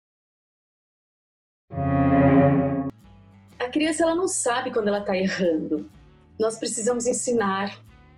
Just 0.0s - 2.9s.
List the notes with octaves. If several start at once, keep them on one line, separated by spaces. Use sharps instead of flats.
F2 C#3